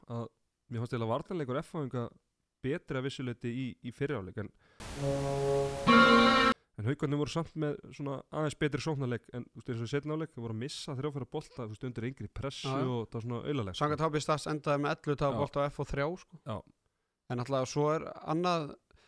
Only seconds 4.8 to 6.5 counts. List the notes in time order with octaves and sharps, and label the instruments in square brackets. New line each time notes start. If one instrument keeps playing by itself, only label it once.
[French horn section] C#3
[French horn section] A#2 C#4 A#4 [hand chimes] A#3 [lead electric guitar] C4 [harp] C#6 F6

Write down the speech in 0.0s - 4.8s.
að mér fannst eða vartanleikur F-fáinga betri að vissuleiti í, í fyriráleik en,